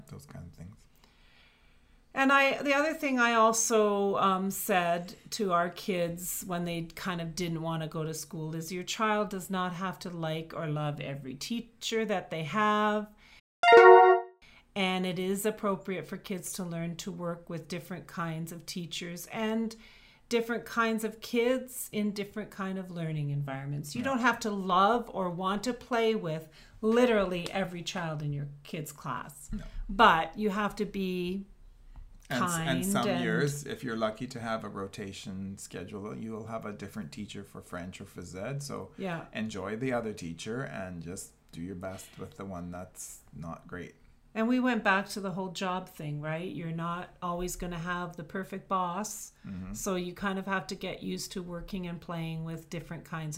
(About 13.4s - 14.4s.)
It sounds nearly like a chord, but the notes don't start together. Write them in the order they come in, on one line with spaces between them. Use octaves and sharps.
F5 A#5 A#4 F#4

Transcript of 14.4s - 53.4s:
And it is appropriate for kids to learn to work with different kinds of teachers and different kinds of kids in different kind of learning environments. You don't have to love or want to play with literally every child in your kids class. No. But you have to be And, s- and some and- years, if you're lucky to have a rotation schedule, you will have a different teacher for French or for Zed. So Yeah. enjoy the other teacher and just do your best with the one that's not great. And we went back to the whole job thing, right? You're not always going to have the perfect boss. Mm-hmm. So you kind of have to get used to working and playing with different kinds